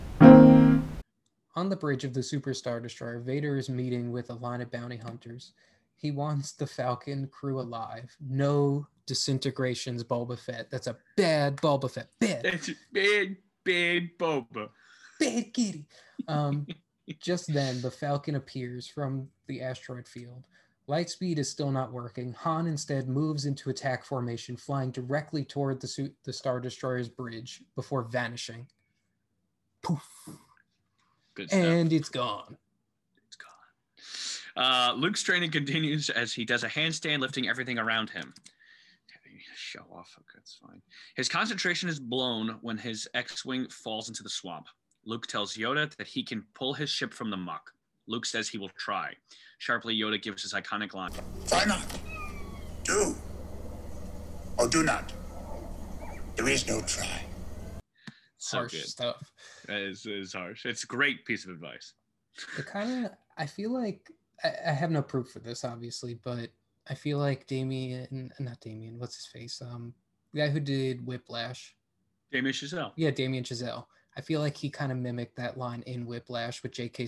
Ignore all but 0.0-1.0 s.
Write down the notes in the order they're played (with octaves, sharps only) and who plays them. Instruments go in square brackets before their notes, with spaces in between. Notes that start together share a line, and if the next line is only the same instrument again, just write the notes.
[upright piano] D#3 A#3 C4